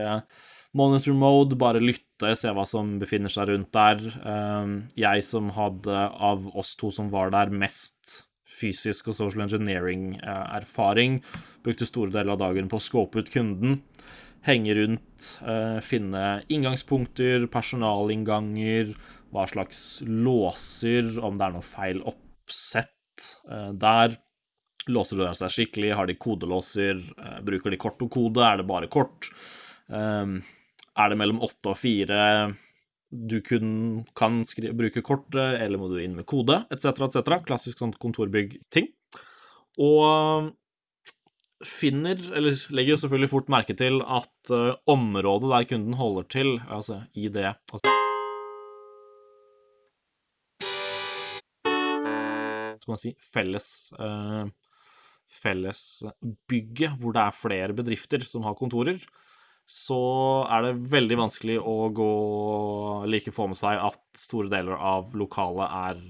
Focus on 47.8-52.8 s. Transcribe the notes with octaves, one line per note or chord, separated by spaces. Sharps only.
G#4 C5 A#5
G4 G#4 A#4 B4 D5
D4 F#4 A4
A2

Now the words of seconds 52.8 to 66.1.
skal man si, felles uh, fellesbygget, hvor det er flere bedrifter som har kontorer, så er det veldig vanskelig å gå like få med seg at store deler av lokalet er